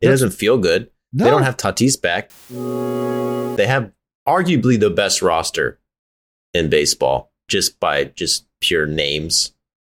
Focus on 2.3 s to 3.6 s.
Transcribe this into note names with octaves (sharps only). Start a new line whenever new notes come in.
B2 A#3 C#4 G#4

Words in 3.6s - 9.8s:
They have arguably the best roster in baseball just by just pure names.